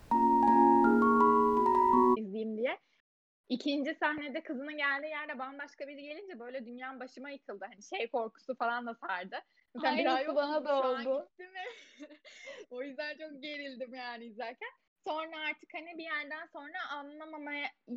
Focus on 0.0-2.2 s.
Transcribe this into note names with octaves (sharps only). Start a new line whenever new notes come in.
A#3 C#4 F4 A#5
G#5
A#3 C#4 F4 A#5
A#3 D#4 G#4 F6
C#6
A#3 D#4 G#4 B5
B3 F#4 B5
A#5
B5
B3 F#4 C#6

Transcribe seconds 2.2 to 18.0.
izleyeyim diye. İkinci sahnede kızının geldiği yerde bambaşka biri gelince böyle dünyam başıma yıkıldı. Hani şey korkusu falan da sardı. Mesela Aynısı bana da oldu. mi? o yüzden çok gerildim yani izlerken. Sonra artık hani bir yerden sonra anlamamayı